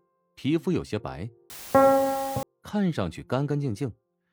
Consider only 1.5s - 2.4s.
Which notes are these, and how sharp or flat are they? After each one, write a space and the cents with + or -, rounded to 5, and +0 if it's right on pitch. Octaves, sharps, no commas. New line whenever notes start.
C#4 -40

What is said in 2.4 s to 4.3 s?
看上去干干净净，